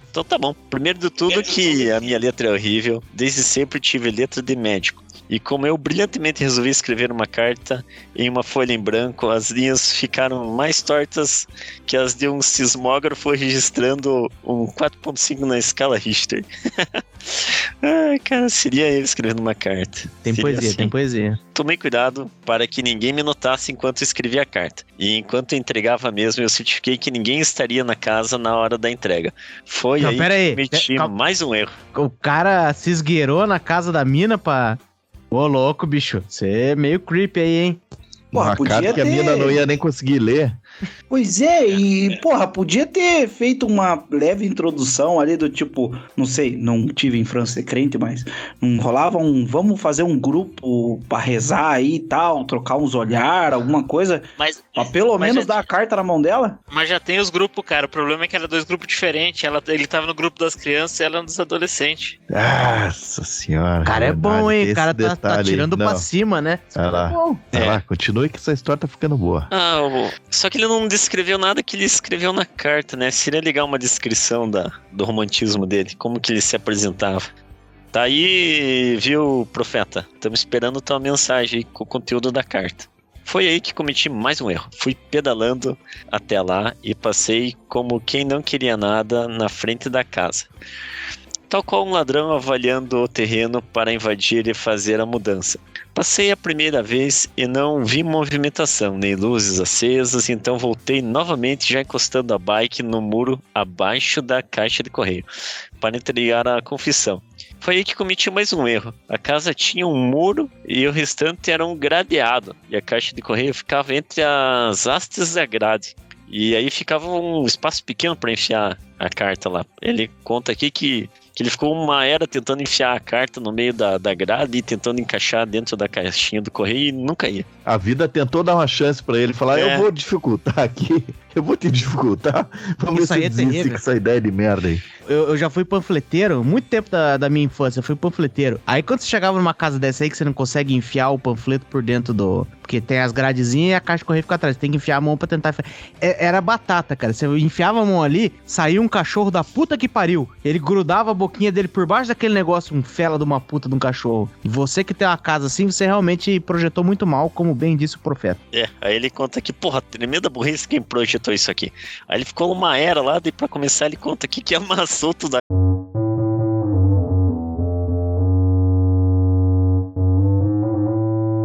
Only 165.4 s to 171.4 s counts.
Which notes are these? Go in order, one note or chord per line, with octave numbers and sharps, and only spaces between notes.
F#2
A2
A2
A2
G#2
F#2
G2
F2
F#2
E2
F2
F2
F#2
F#2
G2
G#2
A2
G#2
A2